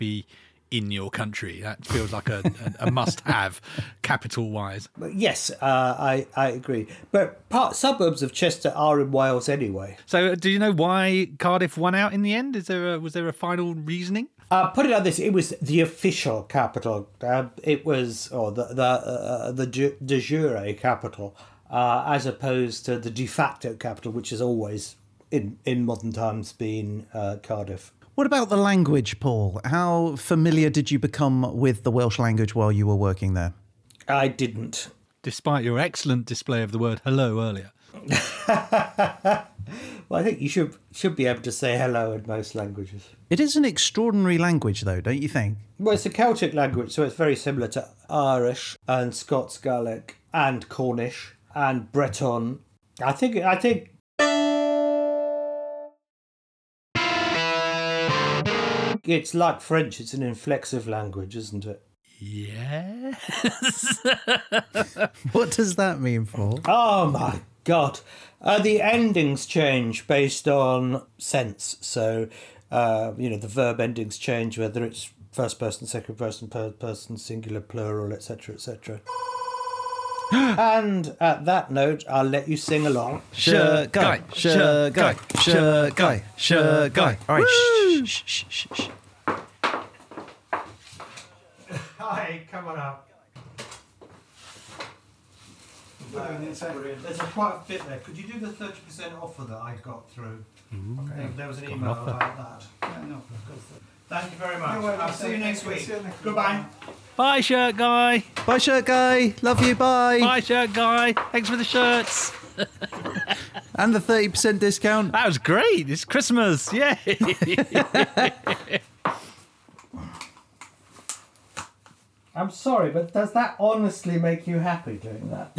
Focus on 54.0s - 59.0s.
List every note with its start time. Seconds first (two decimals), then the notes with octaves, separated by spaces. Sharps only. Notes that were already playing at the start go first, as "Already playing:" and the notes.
54.19 D4 D5 E5
56.96 E4 F4
57.35 B4 E5
58.09 D3 C5
58.46 G#3 A#3